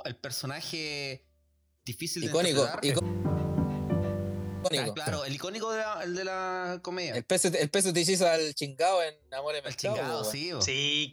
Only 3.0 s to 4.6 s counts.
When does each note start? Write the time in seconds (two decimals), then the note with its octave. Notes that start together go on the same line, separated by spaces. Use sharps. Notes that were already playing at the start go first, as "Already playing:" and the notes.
Already playing: G2 F3
3.25 F2 D3 G3
3.57 E2 D3 G3
3.90 G2 F3 D5
4.04 D5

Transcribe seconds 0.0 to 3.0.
el personaje difícil de Icónico, interpretar.